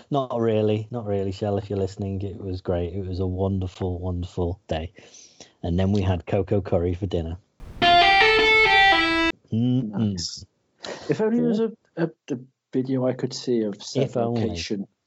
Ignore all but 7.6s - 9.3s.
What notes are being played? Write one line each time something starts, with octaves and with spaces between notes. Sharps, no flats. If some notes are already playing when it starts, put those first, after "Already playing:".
F4
G4
A4
A4
G4
E4